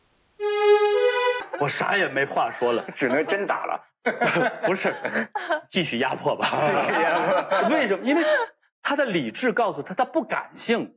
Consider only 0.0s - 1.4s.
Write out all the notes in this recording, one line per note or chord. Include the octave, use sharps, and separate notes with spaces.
G#4
B4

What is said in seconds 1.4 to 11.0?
我啥也没话说了，只能真打了。不是，继续压迫吧。为什么？因为他的理智告诉他他不感性。